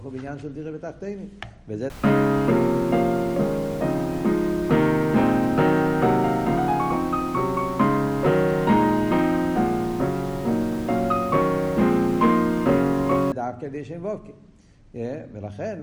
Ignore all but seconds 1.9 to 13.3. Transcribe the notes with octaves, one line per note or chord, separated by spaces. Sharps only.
C#3 G#3 D#4
C3 F3 A#3 C#4
C3 F3 A#3 C#4 F5
D#3 G#3 C#4
C#3 F3 C4 D#4 D#5
F3 G#3 D#4
C3 D#3 A#3 D#4
A#2 G#3 C4 D#4
D#3 F#3 C4 D#4
C3 F#3 A#3 D#4 F#5
F5
C#3 F3 A#3 D#4 F5
F#5
G#5
C#6
F3 C4 D#4 C#6
D#6
C3 F#3 C#4 C#6
C#6
C#3 G#3 D#4 C6
D#3 F#3 C#4
A#2 G#3 D#4 A#5
F3 C4 D#4
A#2 F3 G#3 F#5
C#3 F#3 C#4 C#5
A#2 F#3 A#3 D#4
A#2 F#3 C#4 F5
D#6
D#3 F#3 C#4 C#6
A#2 F3 G#3 C4
F3 A#3 D#4 C6
C#3 F#3 A#3 C#4
C#3 F#3 C#4 C#6